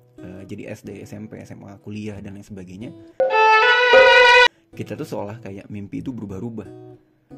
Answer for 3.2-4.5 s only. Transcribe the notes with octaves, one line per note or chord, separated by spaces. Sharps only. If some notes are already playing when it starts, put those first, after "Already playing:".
Already playing: C5 F#5
A4
B4
A4 C5 F#5